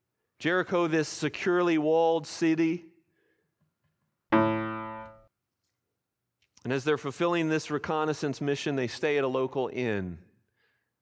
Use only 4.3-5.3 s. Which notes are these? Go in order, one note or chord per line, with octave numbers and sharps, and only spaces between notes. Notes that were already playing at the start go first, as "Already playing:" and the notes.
A2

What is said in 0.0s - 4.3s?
Jericho, this securely walled city.